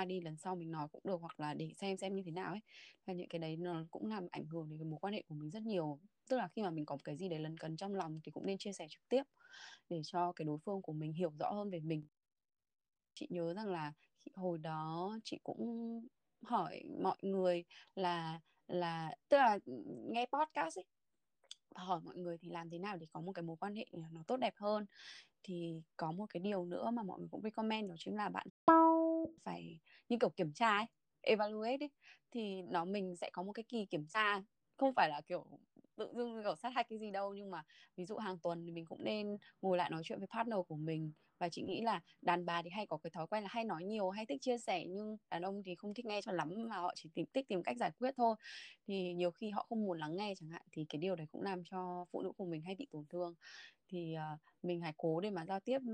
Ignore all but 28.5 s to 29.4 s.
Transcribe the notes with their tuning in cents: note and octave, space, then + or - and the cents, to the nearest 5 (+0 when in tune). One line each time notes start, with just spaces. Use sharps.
E4 -20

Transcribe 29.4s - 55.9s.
phải như kiểu kiểm tra ấy evaluate ấy, thì nó mình sẽ có một cái kỳ kiểm tra không phải là, kiểu, tự dưng kiểu sát hạch cái gì đâu, nhưng mà ví dụ hàng tuần thì mình cũng nên ngồi lại nói chuyện với partner của mình. Và chị nghĩ là đàn bà thì hay có cái thói quen là hay nói nhiều, hay thích chia sẻ, nhưng đàn ông thì không thích nghe cho lắm mà họ chỉ tìm, thích tìm cách giải quyết thôi. Thì nhiều khi họ không muốn lắng nghe chẳng hạn, thì cái điều đấy cũng làm cho phụ nữ của mình hay bị tổn thương thì uh, mình hãy cố để mà giao tiếp